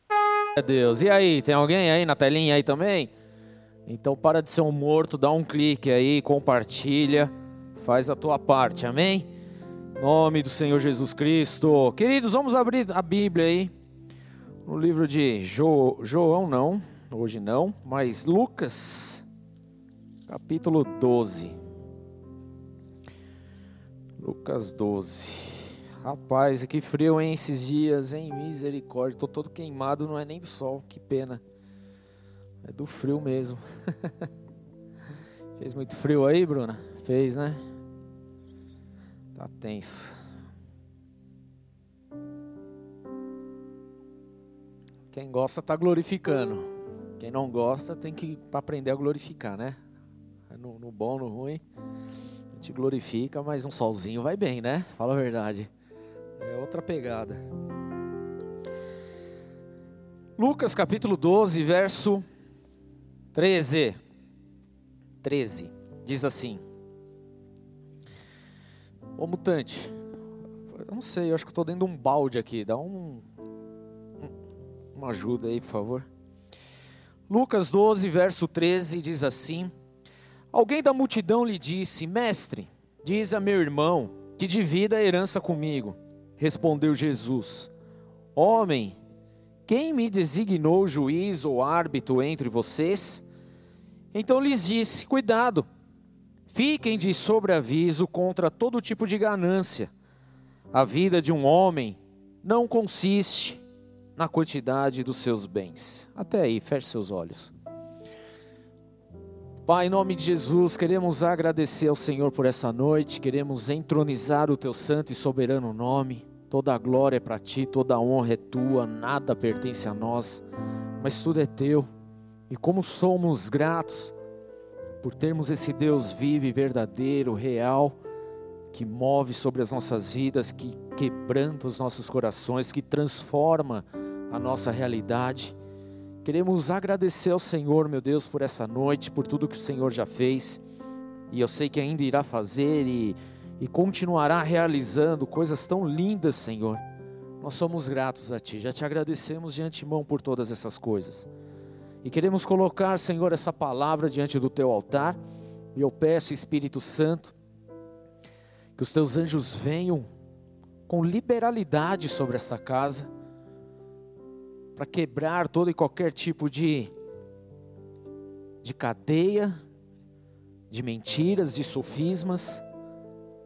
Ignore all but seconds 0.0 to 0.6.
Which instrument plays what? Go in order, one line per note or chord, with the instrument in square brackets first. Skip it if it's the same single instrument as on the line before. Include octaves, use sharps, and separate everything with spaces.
[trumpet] G#4